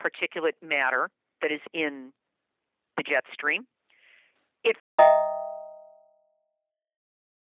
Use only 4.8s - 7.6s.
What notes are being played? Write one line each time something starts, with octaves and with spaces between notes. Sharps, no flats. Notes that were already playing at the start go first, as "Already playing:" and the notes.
D#5 E5 G5 A#5 D#6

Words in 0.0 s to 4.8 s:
particulate matter that is in the jet stream, it